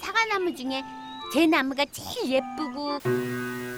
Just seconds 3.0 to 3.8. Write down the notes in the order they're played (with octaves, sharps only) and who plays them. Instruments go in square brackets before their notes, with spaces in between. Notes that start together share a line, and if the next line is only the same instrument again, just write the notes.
[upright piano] B2